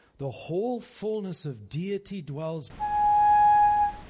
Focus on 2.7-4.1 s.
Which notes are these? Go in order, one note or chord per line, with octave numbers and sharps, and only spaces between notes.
G#5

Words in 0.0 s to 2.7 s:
the whole fullness of deity dwells